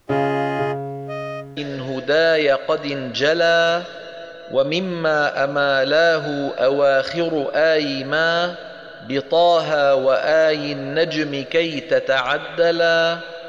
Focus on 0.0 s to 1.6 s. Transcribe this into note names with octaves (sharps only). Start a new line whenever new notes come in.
C#3 F4 G#4 D#5
C#3
D#5